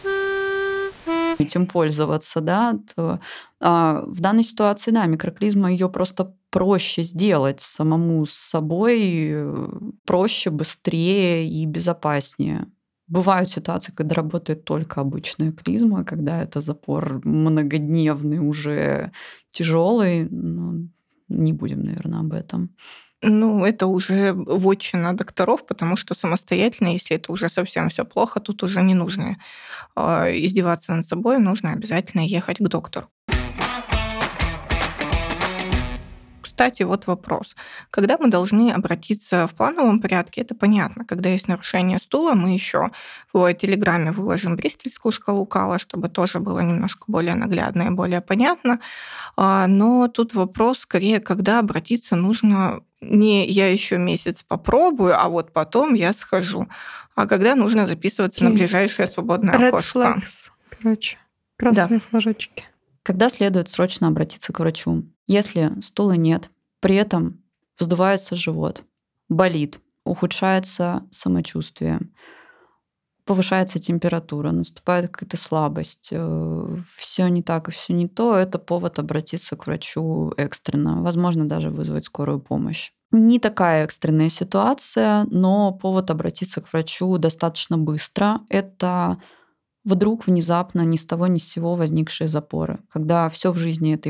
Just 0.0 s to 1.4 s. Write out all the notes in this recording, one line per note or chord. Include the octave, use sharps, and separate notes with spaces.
G4
E4